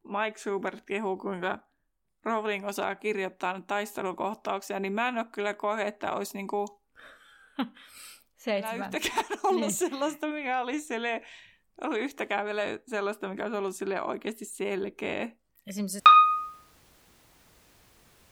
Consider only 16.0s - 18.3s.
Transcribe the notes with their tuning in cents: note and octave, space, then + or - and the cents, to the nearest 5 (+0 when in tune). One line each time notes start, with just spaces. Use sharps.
D#6 -5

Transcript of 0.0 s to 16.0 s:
Mike Schubert kehuu, kuinka Rowling osaa kirjoittaa taistelukohtauksia, niin mä en ole kyllä kohe, että olisi niin kuin Seitsemän. yhtäkään ollut niin. sellaista, mikä olisi sille, ollut yhtäkään vielä sellaista, mikä olisi ollut sille oikeasti selkeä. Esimerkiksi